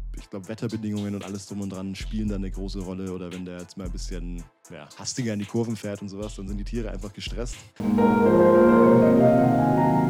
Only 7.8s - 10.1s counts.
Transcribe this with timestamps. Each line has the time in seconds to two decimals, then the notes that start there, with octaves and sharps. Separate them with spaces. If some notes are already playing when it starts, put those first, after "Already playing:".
Already playing: G#2 A#3
7.98 G#2 A#4
8.26 F3 C5
8.40 C5
8.55 A#3 A#4
8.68 C5
8.83 C3 C#5
9.02 D#5
9.11 C3
9.21 F5
9.39 D#3 F#5
9.58 G#5
9.68 F#3
9.77 A#5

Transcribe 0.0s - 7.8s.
ich glaube, Wetterbedingungen und alles drum und dran spielen da eine große Rolle. Oder wenn der jetzt mal ein bisschen ja, hastiger in die Kurven fährt und sowas, dann sind die Tiere einfach gestresst.